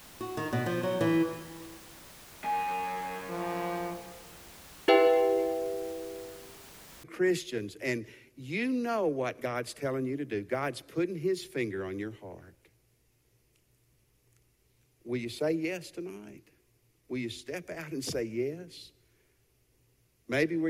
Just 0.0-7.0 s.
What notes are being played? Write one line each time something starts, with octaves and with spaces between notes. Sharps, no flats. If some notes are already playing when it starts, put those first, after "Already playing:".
F#4
D#3
B2
F3
F#3
E3
F#2 G#5
F3
E4 G4 B4 E5 G5